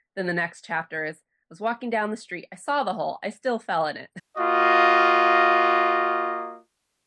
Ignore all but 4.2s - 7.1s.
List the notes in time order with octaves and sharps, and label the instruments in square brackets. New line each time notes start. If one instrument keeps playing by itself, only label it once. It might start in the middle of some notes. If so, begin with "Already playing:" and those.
[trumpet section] A#3 F4 F#4 D#5